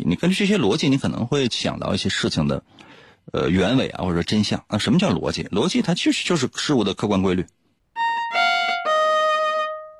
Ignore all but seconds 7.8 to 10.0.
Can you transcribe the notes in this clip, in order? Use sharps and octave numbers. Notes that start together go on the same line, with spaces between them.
A#5
F5 F#5
D#5